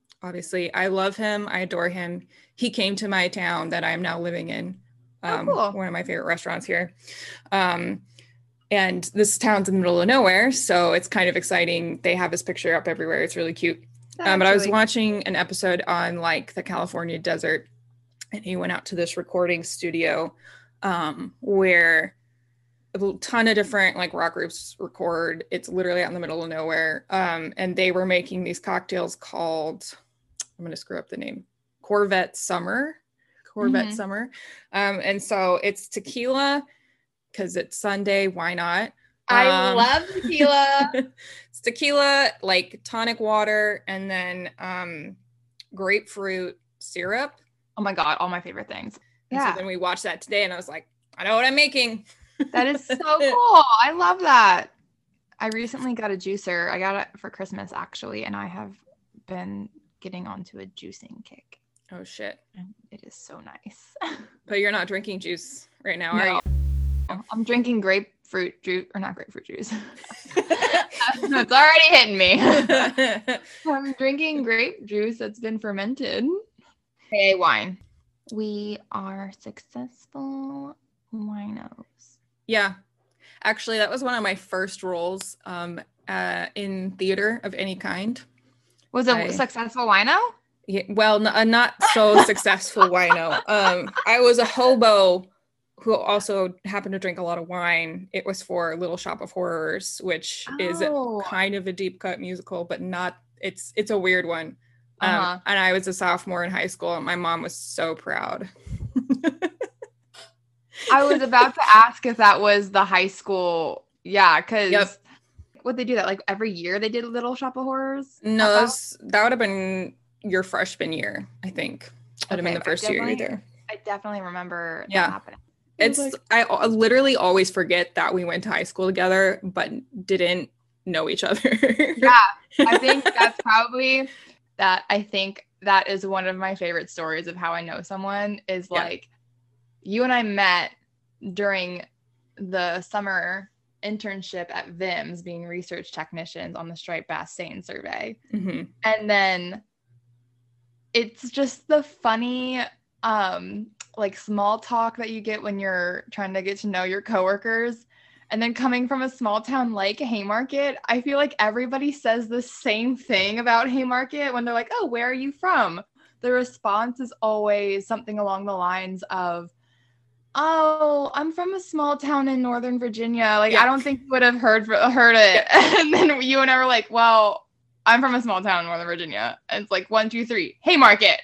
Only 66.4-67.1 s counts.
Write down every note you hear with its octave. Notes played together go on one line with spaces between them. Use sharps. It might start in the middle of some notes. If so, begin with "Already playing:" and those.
C#2